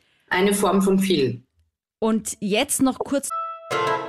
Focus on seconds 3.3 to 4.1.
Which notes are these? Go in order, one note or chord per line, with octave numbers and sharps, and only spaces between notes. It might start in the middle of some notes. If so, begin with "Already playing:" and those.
Already playing: E5
A#2 F3 A3 F4
E4